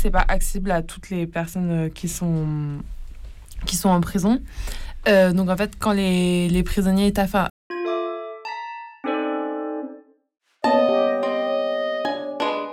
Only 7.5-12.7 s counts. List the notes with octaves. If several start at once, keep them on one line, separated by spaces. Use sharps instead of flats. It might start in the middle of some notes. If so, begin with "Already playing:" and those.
F4 G#6
A4 E5 D6
A5 A#5 B6
C4 C#4 D#4 A4 C5 D5
A#3 B3 C#4 C#5 D#5 A5
G4
C4 D#5
D4 G#5
G#3 D4 B4